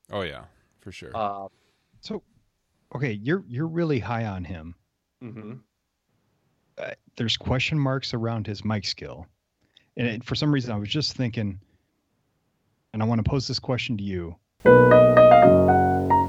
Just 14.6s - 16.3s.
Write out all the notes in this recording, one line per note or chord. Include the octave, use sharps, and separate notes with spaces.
B1 B2 A#3 B4
D#5
D#5
F5
F#1 F#2 C#3 F#3 D#5
F#5
A#5